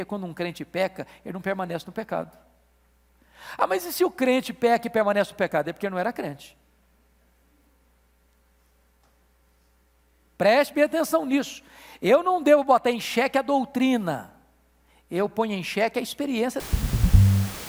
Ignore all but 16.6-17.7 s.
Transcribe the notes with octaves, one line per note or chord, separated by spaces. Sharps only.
A3
G#2
A2
F3
G2